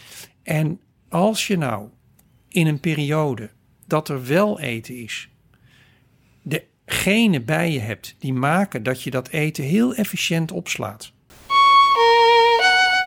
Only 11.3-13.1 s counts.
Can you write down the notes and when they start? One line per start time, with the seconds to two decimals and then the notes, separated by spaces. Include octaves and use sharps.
11.52 C#6
11.98 A#4
12.61 F#5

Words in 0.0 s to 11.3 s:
En als je nou in een periode dat er wel eten is, de genen bij je hebt die maken dat je dat eten heel efficiënt opslaat.